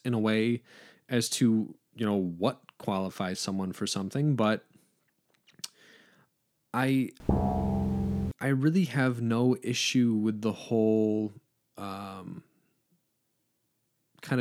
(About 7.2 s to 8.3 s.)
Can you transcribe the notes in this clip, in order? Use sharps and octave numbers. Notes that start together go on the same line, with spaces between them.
C2 F2